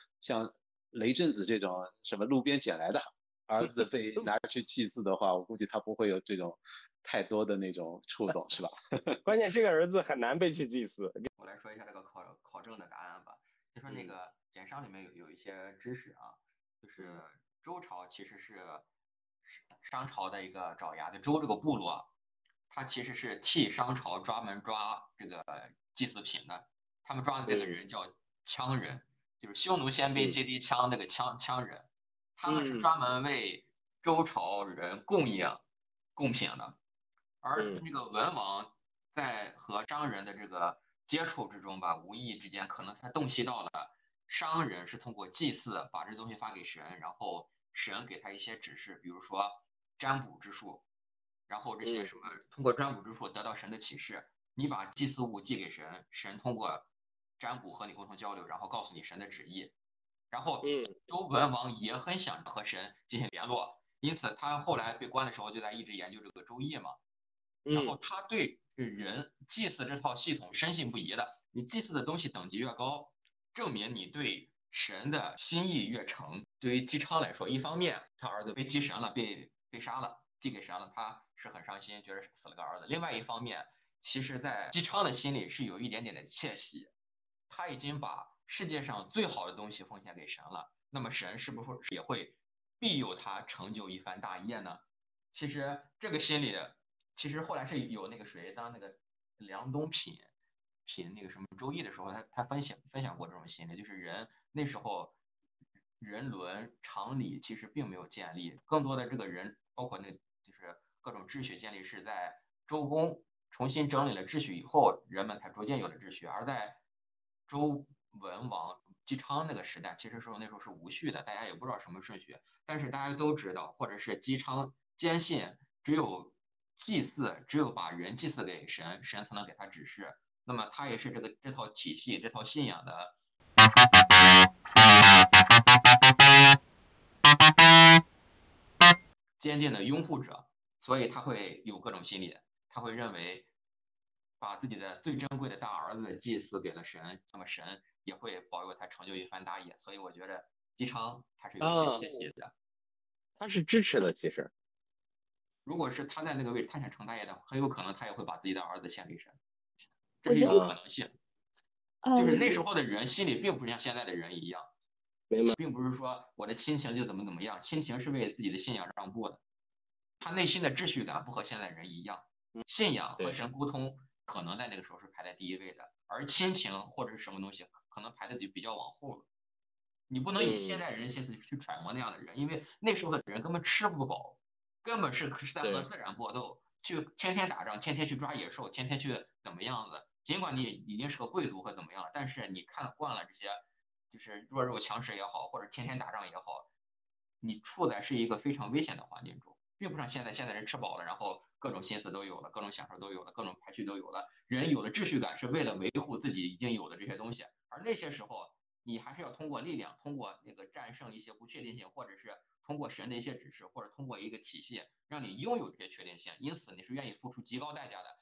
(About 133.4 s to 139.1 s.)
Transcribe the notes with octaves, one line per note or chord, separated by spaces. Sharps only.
A2
B2
F#2
F#2
A2
G#2
G2
F#2
F#2
A#2
B2
B2
C3
C#3
D3
D#3
E3
F3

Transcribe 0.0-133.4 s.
像雷震子这种什么路边捡来的。儿子 被拿去祭祀的话，我估计他不会有这种太多的那种触动，是吧？关键这个儿子很难被去祭祀。我来说一下这个考考证的答案吧。就说那个简商里面有有一些知识啊，就是周朝其实是商朝的一个爪牙就周这个部落，他其实是替商朝专门抓这个祭祀品的。他们抓的这个人叫羌人，就是匈奴鲜卑接地羌那个羌羌人，他们是专门为周朝人供应贡品的。而那个文王在和商人的这个接触之中吧，无意之间可能他洞悉到了商人是通过祭祀把这东西发给神，然后神给他一些指示，比如说占卜之术，然后这些什么通过占卜之术得到神的启示，你把祭祀物寄给神，神通过占卜和你沟通交流，然后告诉你神的旨意。然后周文王也很想和神进行联络，因此他后来被关的时候就在一直研究这个周易嘛。然后他对人祭祀这套系统深信不疑的，你祭祀的东西等级越高，证明你对神的心意越诚。对于姬昌来说，一方面他儿子被祭神了，被被杀了，递给神了，他是很伤心，觉得死了个儿子。另外一方面，其实在姬昌的心里是有一点点的窃喜，他已经把世界上最好的东西奉献给神了，那么神是不是也会庇佑他成就一番大业呢？其实这个心理。其实后来是有那个谁当那个梁东品品那个什么周易的时候，他他分享分享过这种心理，就是人那时候人伦常理其实并没有建立，更多的这个人包括那各种秩序建立是在周公重新整理了秩序以后，人们才逐渐有了秩序，而在周文王姬昌那个时代，其实说那时候是无序的，大家也不知道什么顺序，但是大家都知道，或者是姬昌坚信只有。祭祀只有把人祭祀给神，神才能给他指示。那么他也是这个这套体系、这套信仰的